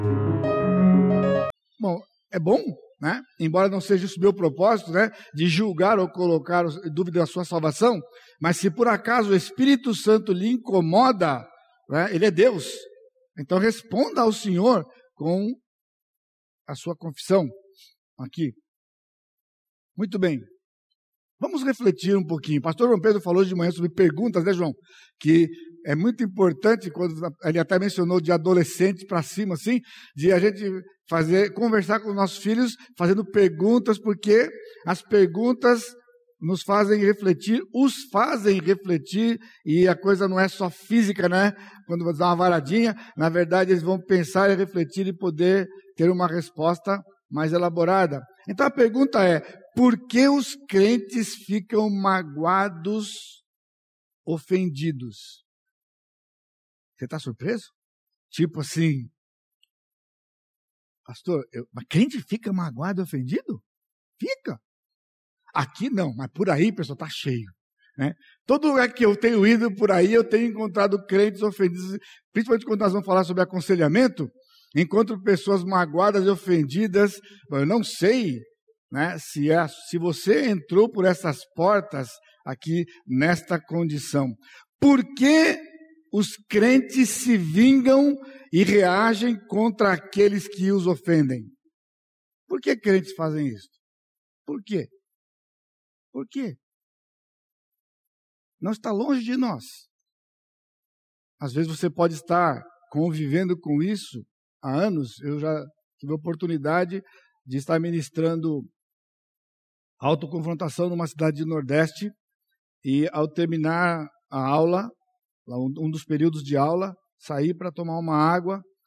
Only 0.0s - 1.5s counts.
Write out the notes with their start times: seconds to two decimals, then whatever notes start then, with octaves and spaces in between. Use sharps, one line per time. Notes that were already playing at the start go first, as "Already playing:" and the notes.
Already playing: G#2
0.10 C#3
0.26 E3
0.43 C#3 D#5
0.60 F#2
0.77 F#3
0.94 C#3
1.10 F#2 D#5
1.23 C#5
1.35 D#5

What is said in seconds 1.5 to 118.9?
Bom, é bom, né? Embora não seja isso meu propósito, né? De julgar ou colocar dúvida da sua salvação, mas se por acaso o Espírito Santo lhe incomoda, né? Ele é Deus. Então responda ao Senhor com a sua confissão aqui. Muito bem. Vamos refletir um pouquinho. Pastor João Pedro falou de manhã sobre perguntas, né, João? Que é muito importante, quando ele até mencionou de adolescente para cima, assim, de a gente fazer, conversar com os nossos filhos, fazendo perguntas, porque as perguntas nos fazem refletir, os fazem refletir, e a coisa não é só física, né? Quando você dá uma varadinha, na verdade eles vão pensar e refletir e poder ter uma resposta mais elaborada. Então a pergunta é: por que os crentes ficam magoados, ofendidos? Você está surpreso? Tipo assim, pastor, eu, mas crente fica magoado, ofendido? Fica. Aqui não, mas por aí, pessoal, está cheio. Né? Todo lugar que eu tenho ido por aí, eu tenho encontrado crentes ofendidos, principalmente quando nós vamos falar sobre aconselhamento, encontro pessoas magoadas e ofendidas. Eu não sei né, se, é, se você entrou por essas portas aqui nesta condição. Por que os crentes se vingam e reagem contra aqueles que os ofendem? Por que crentes fazem isso? Por quê? Por quê? Não está longe de nós. Às vezes você pode estar convivendo com isso há anos. Eu já tive a oportunidade de estar ministrando autoconfrontação numa cidade do Nordeste e ao terminar a aula, um dos períodos de aula, saí para tomar uma água